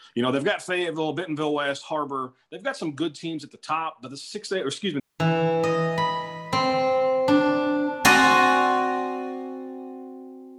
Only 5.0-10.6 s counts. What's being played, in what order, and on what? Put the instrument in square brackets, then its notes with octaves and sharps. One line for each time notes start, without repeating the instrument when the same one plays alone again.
[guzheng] E3
D#5
B5
C4
D4
C4 F#4 D5 G#5 A#5 C6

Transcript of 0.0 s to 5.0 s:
You know, they've got Fayetteville, Bentonville West, Har-Ber. They've got some good teams at the top, but the six A, or excuse me,